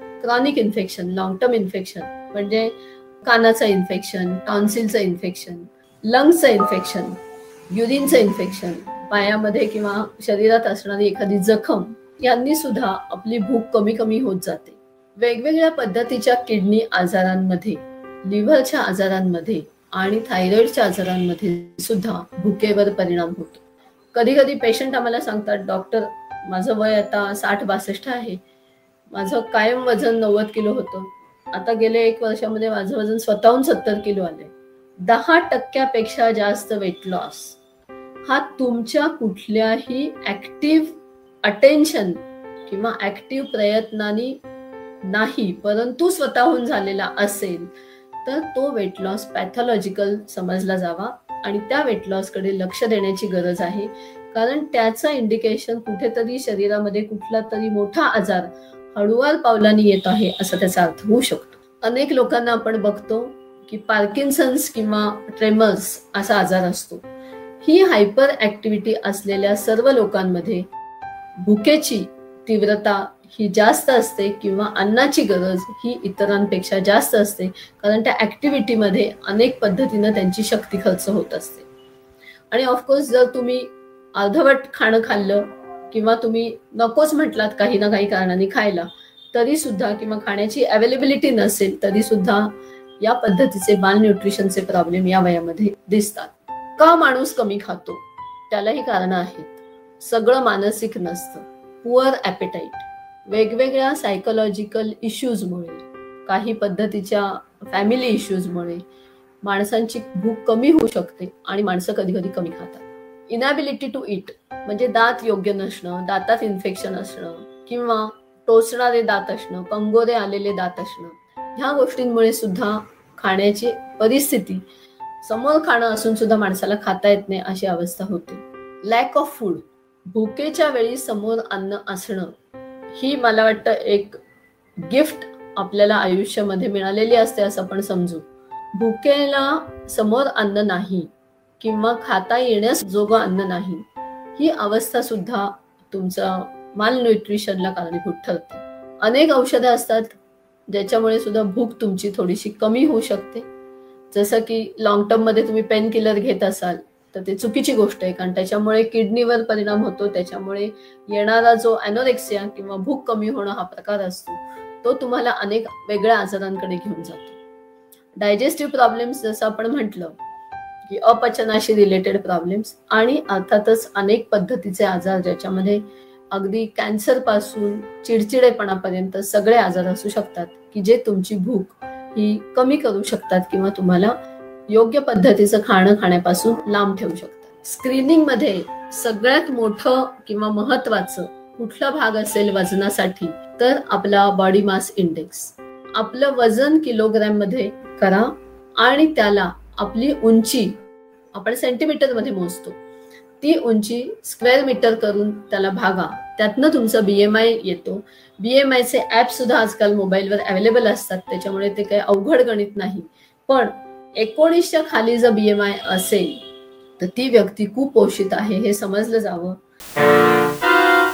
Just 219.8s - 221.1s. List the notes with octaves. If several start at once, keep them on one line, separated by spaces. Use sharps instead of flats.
A#2 D3 F3
D#4 F4 F#4 B4 C5 F5